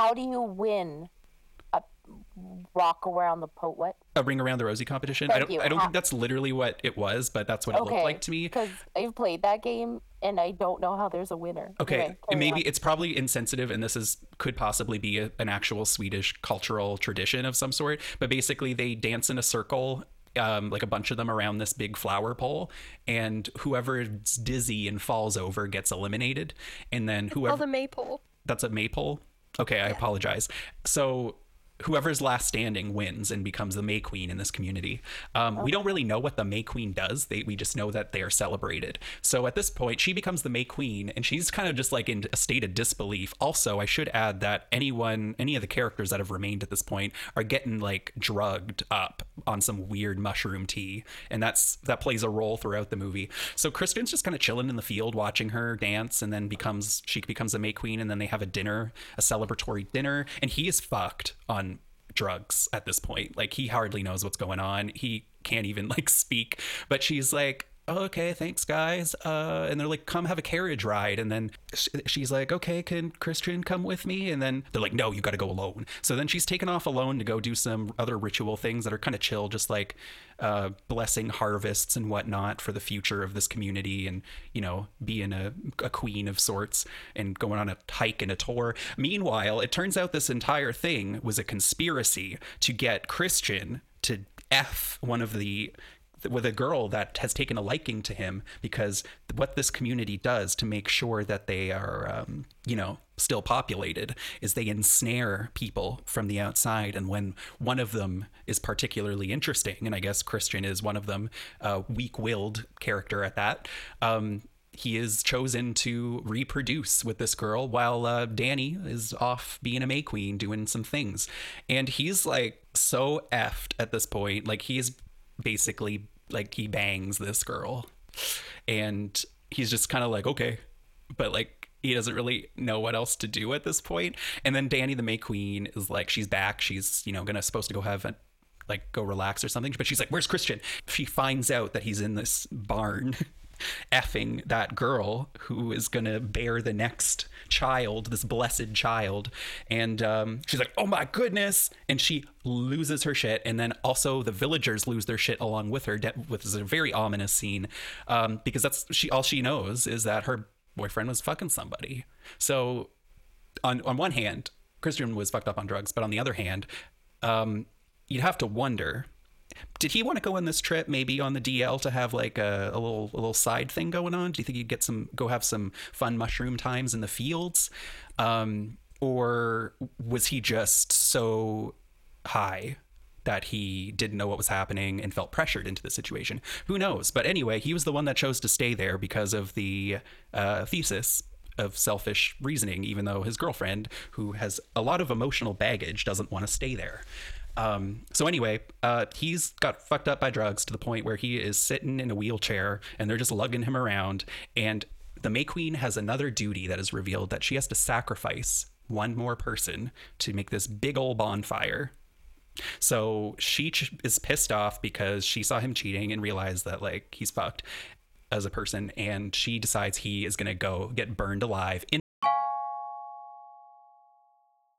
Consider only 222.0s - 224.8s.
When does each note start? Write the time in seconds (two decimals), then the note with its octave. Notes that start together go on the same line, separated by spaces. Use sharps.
222.23 F5 G#5 C#6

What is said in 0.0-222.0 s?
how do you win a rock around the po? What? a ring around the Rosie competition. I don't. you. I don't Ha- think that's literally what it was, but that's what it Okay, looked like to me. because I've played that game and I don't know how there's a winner. Okay, Anyway, maybe on. it's probably insensitive, and this is could possibly be a, an actual Swedish cultural tradition of some sort. But basically, they dance in a circle. Um, like a bunch of them around this big flower pole, and whoever's dizzy and falls over gets eliminated, and then whoever. Oh, whoever the maypole. that's a maypole. Okay, I apologize. So whoever's last standing wins and becomes the May Queen in this community. Um, We don't really know what the May Queen does. They, we just know that they are celebrated. So at this point, she becomes the May Queen, and she's kind of just like in a state of disbelief. Also, I should add that anyone, any of the characters that have remained at this point, are getting like drugged up on some weird mushroom tea, and that's that plays a role throughout the movie. So Christian's just kind of chilling in the field, watching her dance, and then becomes she becomes the May Queen, and then they have a dinner, a celebratory dinner, and he is fucked on drugs at this point. Like he hardly knows what's going on. He can't even like speak. But she's like, oh, okay, thanks, guys. Uh, and they're like, come have a carriage ride. And then sh- she's like, okay, can Christian come with me? And then they're like, no, you got to go alone. So then she's taken off alone to go do some other ritual things that are kind of chill, just like uh, blessing harvests and whatnot for the future of this community and, you know, being a, a queen of sorts and going on a hike and a tour. Meanwhile, it turns out this entire thing was a conspiracy to get Christian to F one of the with a girl that has taken a liking to him because what this community does to make sure that they are um, you know still populated is they ensnare people from the outside and when one of them is particularly interesting and i guess christian is one of them a weak-willed character at that um, he is chosen to reproduce with this girl while uh, Danny is off being a May Queen doing some things. And he's like so effed at this point. Like he's basically like he bangs this girl. And he's just kind of like, okay. But like he doesn't really know what else to do at this point. And then Danny the May Queen is like, she's back. She's, you know, gonna supposed to go have a like go relax or something. But she's like, "Where's Christian?" She finds out that he's in this barn, effing that girl who is gonna bear the next child, this blessed child. And um, she's like, "Oh my goodness!" And she loses her shit. And then also the villagers lose their shit along with her, which is a very ominous scene um, because that's she all she knows is that her boyfriend was fucking somebody. So on on one hand, Christian was fucked up on drugs, but on the other hand, um, you'd have to wonder. Did he want to go on this trip, maybe on the DL, to have like a, a little a little side thing going on? Do you think he'd get some go have some fun mushroom times in the fields, um, or was he just so high that he didn't know what was happening and felt pressured into the situation? Who knows? But anyway, he was the one that chose to stay there because of the uh, thesis of selfish reasoning, even though his girlfriend, who has a lot of emotional baggage, doesn't want to stay there. Um, so anyway, uh, he's got fucked up by drugs to the point where he is sitting in a wheelchair and they're just lugging him around. And the May Queen has another duty that is revealed that she has to sacrifice one more person to make this big old bonfire. So she ch- is pissed off because she saw him cheating and realized that like he's fucked as a person and she decides he is going to go get burned alive in